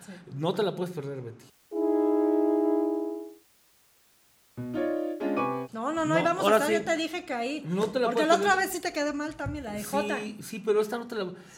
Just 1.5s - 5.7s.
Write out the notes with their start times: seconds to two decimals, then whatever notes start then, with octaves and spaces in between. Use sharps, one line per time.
1.74 D#4 E4 G#4
4.57 B2
4.74 D#4 F4 C#5 D5
5.20 G#3 C#4 D4 F4
5.36 C3 B4 G#5 C#6 D6 D#7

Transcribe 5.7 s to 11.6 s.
No, no, no, ahí vamos a estar, sí. ya te dije que ahí. No te la porque la otra perder. vez sí te quedé mal también, la de Jota. Sí, sí, pero esta no te la...